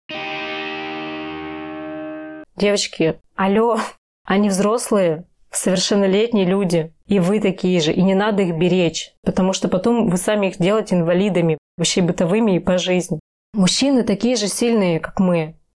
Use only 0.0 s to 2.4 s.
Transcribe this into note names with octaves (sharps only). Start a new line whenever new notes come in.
D#4 G4